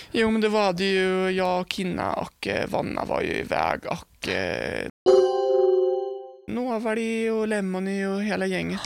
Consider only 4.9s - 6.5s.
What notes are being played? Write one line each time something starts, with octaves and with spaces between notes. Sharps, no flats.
F#4 G4 C5 G5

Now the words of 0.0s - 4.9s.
Jo, men det var det ju, jag och Kinna och eh, Vonna var ju iväg och eh,